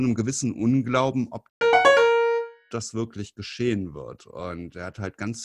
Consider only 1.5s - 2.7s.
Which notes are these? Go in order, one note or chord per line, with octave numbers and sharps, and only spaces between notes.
A#4
F#5
C#5
A#4